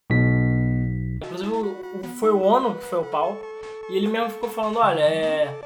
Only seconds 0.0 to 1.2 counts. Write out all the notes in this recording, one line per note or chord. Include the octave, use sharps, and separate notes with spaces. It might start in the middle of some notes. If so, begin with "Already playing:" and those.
B1 B2 B6